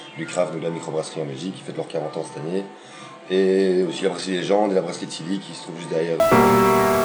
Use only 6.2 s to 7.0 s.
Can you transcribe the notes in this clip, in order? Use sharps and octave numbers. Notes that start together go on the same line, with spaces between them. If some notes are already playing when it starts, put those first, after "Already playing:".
Already playing: E5
B2 G3 A#3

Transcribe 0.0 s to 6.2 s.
du craft de la microbrasserie en Belgique, qui fête leurs 40 ans cette année. Et aussi la brasserie Légende et la brasserie de Silly qui se trouve juste derrière